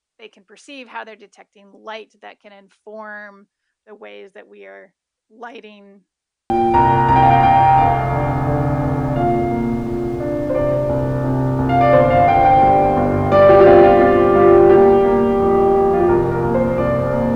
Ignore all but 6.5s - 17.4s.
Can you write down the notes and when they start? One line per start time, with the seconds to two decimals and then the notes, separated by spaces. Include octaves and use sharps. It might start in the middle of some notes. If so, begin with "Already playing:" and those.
Already playing: A#2 G5
6.74 C2 A#5
7.08 C2 A#5
7.16 G5
7.22 F5
7.30 G5
7.43 C2 G5
7.78 F1 F5
8.12 D3
8.47 D3
8.82 F1
9.16 A#2 F5
9.51 A#3
9.85 A#2
10.20 D4
10.50 C5
10.54 C3 D5
10.89 C2
11.24 C3
11.58 C2
11.69 F5
11.81 D5
11.93 G1 C5
12.10 F5
12.28 D3 G5
12.45 G5
12.62 G3
12.97 G1
13.32 G3 D5
13.49 G4
13.60 G4
13.66 C4 F4
13.84 F4
14.00 C4 F4
14.35 G3 F4
14.70 A#3 G4
15.05 A#3
15.39 F2
15.75 F3
15.93 F4
16.01 G4
16.09 C2 A#4
16.31 A#4
16.43 A#3
16.54 C5
16.78 C2 D5
17.12 A#3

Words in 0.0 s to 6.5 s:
they can perceive how they're detecting light that can inform the ways that we are lighting